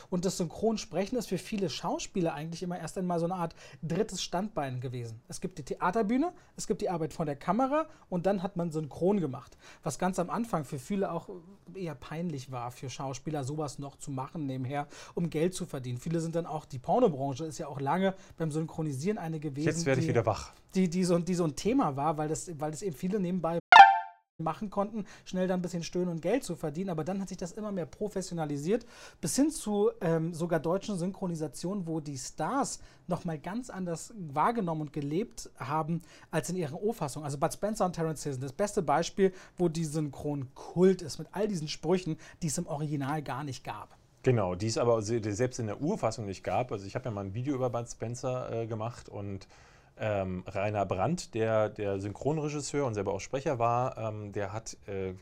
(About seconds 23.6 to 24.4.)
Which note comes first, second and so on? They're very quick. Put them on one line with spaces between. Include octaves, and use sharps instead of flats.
F5 A5 G5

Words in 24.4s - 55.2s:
machen konnten, schnell dann ein bisschen stöhnen und Geld zu verdienen. Aber dann hat sich das immer mehr professionalisiert, bis hin zu ähm, sogar deutschen Synchronisationen, wo die Stars nochmal ganz anders wahrgenommen und gelebt haben als in ihren O-Fassungen. Also Bud Spencer und Terence Hill sind das beste Beispiel, wo die Synchron Kult ist, mit all diesen Sprüchen, die es im Original gar nicht gab. Genau, die es aber selbst in der Urfassung nicht gab. Also ich habe ja mal ein Video über Bud Spencer äh, gemacht und ähm, Rainer Brandt, der der Synchronregisseur und selber auch Sprecher war, ähm, der hat äh,